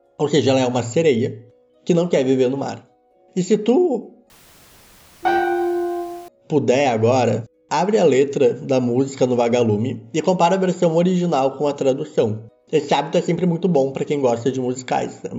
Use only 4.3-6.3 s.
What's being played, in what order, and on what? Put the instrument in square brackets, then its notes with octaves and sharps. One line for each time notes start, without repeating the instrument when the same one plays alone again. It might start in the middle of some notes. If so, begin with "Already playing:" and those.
[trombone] F4 [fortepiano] F#5 G5